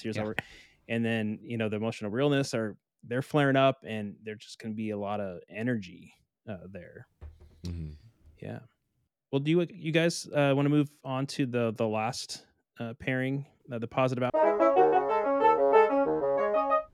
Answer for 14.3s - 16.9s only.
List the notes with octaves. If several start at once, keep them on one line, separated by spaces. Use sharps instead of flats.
D#4
G#3 E4
C#4 E4
D#2 F#4
C#3 F#4
G#3 A4
C#4
D#2 A4
C#3
G#3 A4
C#4
D#2
C#3
G#3 C#5
C#4 D#5
D#5